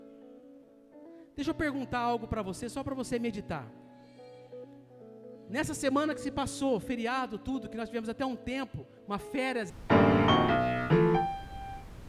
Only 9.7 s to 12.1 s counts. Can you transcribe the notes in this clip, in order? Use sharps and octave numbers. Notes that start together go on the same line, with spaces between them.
A1 F#2 D3 G3 A#3
A#1 F2 D#3 F#4 C#6 G7
B1
E3 F3 A3
G5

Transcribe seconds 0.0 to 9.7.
Deixa eu perguntar algo para você, só para você meditar. Nessa semana que se passou, feriado, tudo, que nós tivemos até um tempo, uma férias